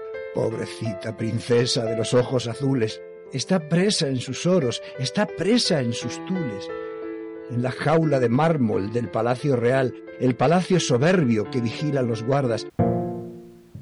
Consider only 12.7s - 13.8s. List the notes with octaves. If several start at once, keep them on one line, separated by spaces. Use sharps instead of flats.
A#2 E3 F3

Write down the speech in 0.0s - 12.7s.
Pobrecita princesa de los ojos azules, está presa en sus oros, está presa en sus tules, en la jaula de mármol del palacio real, el palacio soberbio que vigilan los guardas